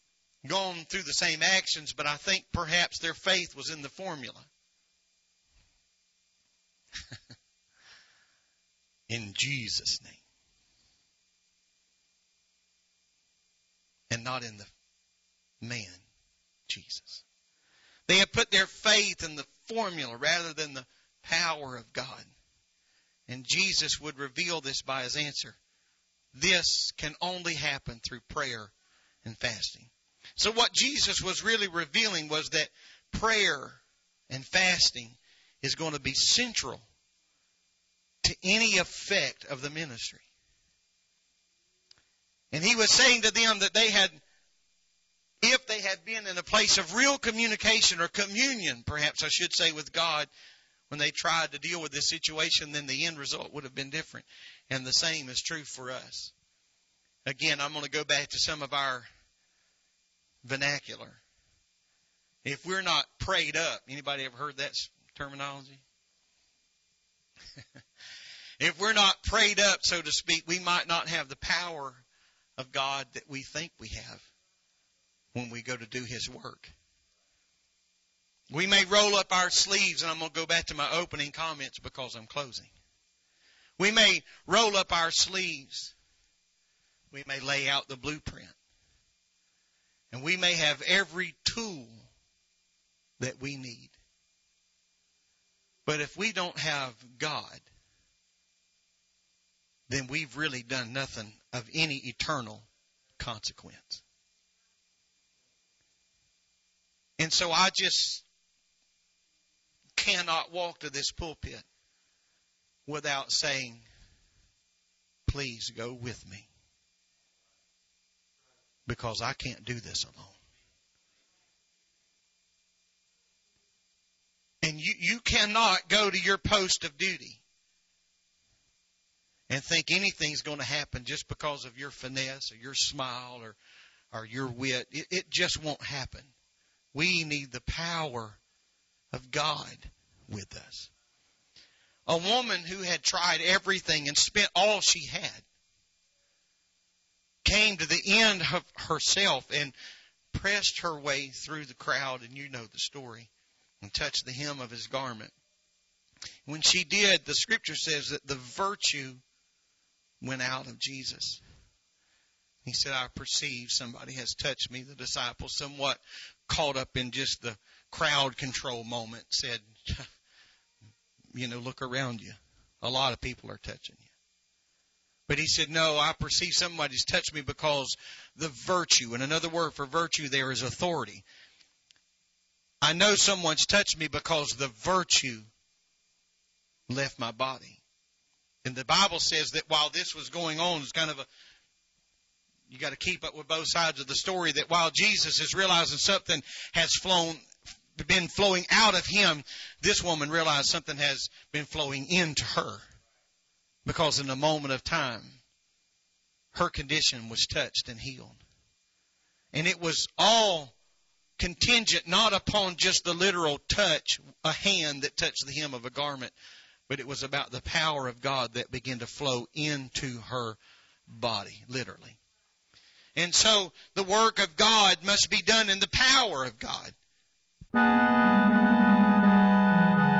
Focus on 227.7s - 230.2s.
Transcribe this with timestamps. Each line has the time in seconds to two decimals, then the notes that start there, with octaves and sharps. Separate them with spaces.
227.74 A#3 G#4 B4 D#5 F#5 A5
227.88 C4
227.93 B3
228.11 A#3
228.24 G3
228.30 G#3
228.49 A#3 G#4 B4 D#5 F#5 A5
228.59 B3
228.71 A#3
228.81 G3
228.85 G#3
229.22 G3 G#4 B4 D#5 F#5 A5
229.72 F3
229.96 D3 G#4 B4 D#5 F#5 A5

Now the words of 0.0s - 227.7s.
gone through the same actions, but I think perhaps their faith was in the formula. in Jesus' name. And not in the man, Jesus. They have put their faith in the formula rather than the power of God. And Jesus would reveal this by his answer. This can only happen through prayer and fasting. So what Jesus was really revealing was that prayer and fasting is going to be central to any effect of the ministry. And he was saying to them that they had, if they had been in a place of real communication or communion, perhaps I should say, with God, when they tried to deal with this situation, then the end result would have been different. And the same is true for us. Again, I'm going to go back to some of our vernacular. If we're not prayed up, anybody ever heard that terminology? if we're not prayed up, so to speak, we might not have the power of God that we think we have when we go to do His work. We may roll up our sleeves, and I'm going to go back to my opening comments because I'm closing. We may roll up our sleeves. We may lay out the blueprint. And we may have every tool that we need. But if we don't have God, then we've really done nothing of any eternal consequence. And so I just cannot walk to this pulpit without saying, please go with me because I can't do this alone. And you, you cannot go to your post of duty and think anything's going to happen just because of your finesse or your smile or, or your wit. It, it just won't happen. We need the power of God with us. A woman who had tried everything and spent all she had came to the end of herself and pressed her way through the crowd, and you know the story, and touched the hem of his garment. When she did, the scripture says that the virtue went out of Jesus. He said, I perceive somebody has touched me. The disciple, somewhat caught up in just the crowd control moment, said, you know, look around you. A lot of people are touching you. But he said, no, I perceive somebody's touched me because the virtue, and another word for virtue there is authority. I know someone's touched me because the virtue left my body. And the Bible says that while this was going on, it's kind of a, you got to keep up with both sides of the story that while Jesus is realizing something has flown, been flowing out of him, this woman realized something has been flowing into her. Because in a moment of time, her condition was touched and healed. And it was all contingent not upon just the literal touch, a hand that touched the hem of a garment, but it was about the power of God that began to flow into her body, literally. And so the work of God must be done in the power of God.